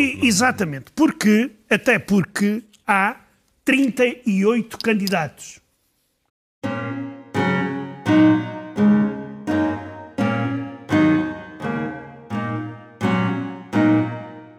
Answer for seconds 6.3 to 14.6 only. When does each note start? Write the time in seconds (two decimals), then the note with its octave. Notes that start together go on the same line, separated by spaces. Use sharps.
6.63 A#2 A#3 C#4
7.34 C#3 F#3 C#4
8.06 A#2 F#3 D#4
8.76 D#2 C#3 G#3 C#4
9.47 F#2 F#3 A#3 D#4
10.18 A#2 A#3 C#4
10.89 D#2 D#3 F#3 D#4
11.60 D#2 C#3 A#3
12.30 A#2 A#3 D#4
13.01 A#2 F#3 C#4
13.73 A#2 F#3 A#3 D#4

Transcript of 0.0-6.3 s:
E, é? exatamente, porque, até porque há 38 candidatos.